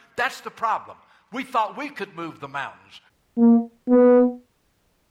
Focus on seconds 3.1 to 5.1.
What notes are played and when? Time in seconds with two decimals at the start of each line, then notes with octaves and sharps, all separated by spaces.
3.38 A#3
3.89 B3